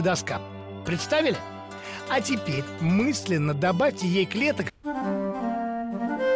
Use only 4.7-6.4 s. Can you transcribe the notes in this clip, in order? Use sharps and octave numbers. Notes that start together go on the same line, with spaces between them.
D4
C4
G3
C4
A#3
G3
A#3
D4
C5